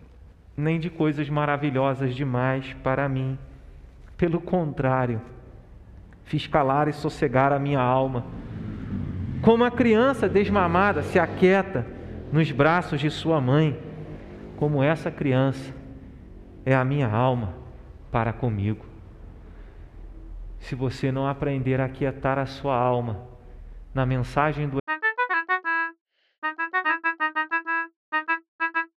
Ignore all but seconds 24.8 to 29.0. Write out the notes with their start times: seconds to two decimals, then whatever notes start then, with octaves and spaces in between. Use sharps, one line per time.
24.88 D#4
25.03 A4
25.18 B4
25.30 F#4
25.34 E4
25.49 F#4
25.66 E4
26.44 D#4
26.59 E4
26.74 F#4
26.85 D#4
26.89 E4
27.04 E4
27.21 D#4
27.36 D#4
27.52 E4
27.67 E4
28.13 D#4
28.28 E4
28.61 E4
28.75 E4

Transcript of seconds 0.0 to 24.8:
nem de coisas maravilhosas demais para mim. Pelo contrário, fiz calar e sossegar a minha alma. Como a criança desmamada se aquieta nos braços de sua mãe, como essa criança é a minha alma para comigo. Se você não aprender a aquietar a sua alma na mensagem do